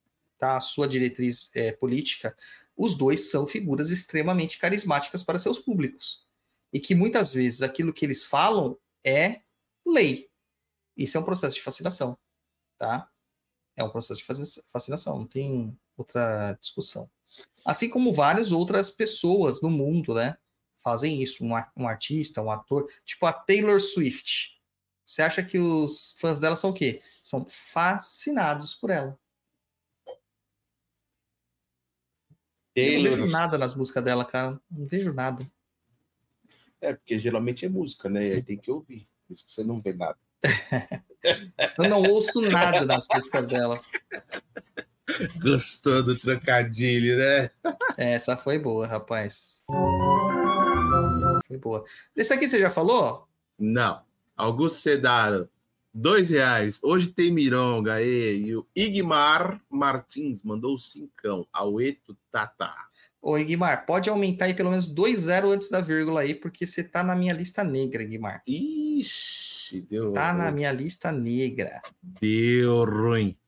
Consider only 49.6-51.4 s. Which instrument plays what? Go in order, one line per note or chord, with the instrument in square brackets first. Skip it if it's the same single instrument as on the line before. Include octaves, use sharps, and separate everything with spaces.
[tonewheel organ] C#3 F#3 [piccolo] A5
[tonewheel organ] F#2 [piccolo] A#5
[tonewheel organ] C#3 F#3 [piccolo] B5
[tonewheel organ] G3 [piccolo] C6
[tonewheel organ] C4 F4
[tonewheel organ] G3 [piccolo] C#6
[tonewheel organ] C4 F4 [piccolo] C#6
[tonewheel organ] E2 [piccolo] D6
[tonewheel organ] C3 F3 [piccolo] E6
[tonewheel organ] E2
C3 F3